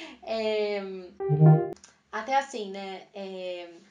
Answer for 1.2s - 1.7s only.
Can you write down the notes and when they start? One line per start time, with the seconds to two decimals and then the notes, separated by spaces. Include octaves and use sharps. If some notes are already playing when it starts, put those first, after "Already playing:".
Already playing: G4
1.29 D3
1.38 D#3
1.46 F4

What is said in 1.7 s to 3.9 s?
até assim, né? É,